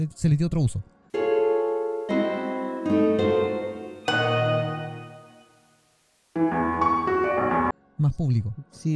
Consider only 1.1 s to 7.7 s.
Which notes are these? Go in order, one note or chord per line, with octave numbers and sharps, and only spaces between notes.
F4 G#4 A4 C#5
C4 E4 F#4 C5 D#5
A3 D#4
F4 F#4 A4 A#4 C5
A#2 D#3 D#5 F#5
E3
E2
C#6
F#4
D5
B1
E2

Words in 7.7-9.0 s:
más público. Sí,